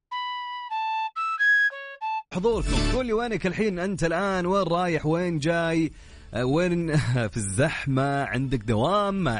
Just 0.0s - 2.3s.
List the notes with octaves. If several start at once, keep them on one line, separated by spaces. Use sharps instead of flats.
B5
A5
E6
G#6
C#5
A5